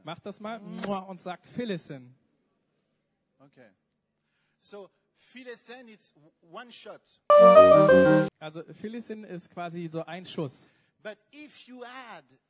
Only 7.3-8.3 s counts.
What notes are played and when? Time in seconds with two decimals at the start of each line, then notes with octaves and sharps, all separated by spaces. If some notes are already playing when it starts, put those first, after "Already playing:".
Already playing: D5
7.39 F#3 A#3
7.55 F#2 D#5
7.72 D#3 G3 D5
7.88 F#2 C5
8.04 D#3 G3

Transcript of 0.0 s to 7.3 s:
Macht das mal und sagt Philisin. Okay. So philesen, it's w- one shot.